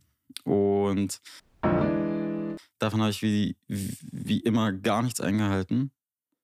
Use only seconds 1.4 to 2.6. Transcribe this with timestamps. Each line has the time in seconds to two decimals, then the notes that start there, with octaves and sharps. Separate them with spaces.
1.63 B1 F2 G#2 D3 E3 F3
1.81 E3 G#3 D4 D5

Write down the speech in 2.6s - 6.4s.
davon habe ich wie, wie immer gar nichts eingehalten.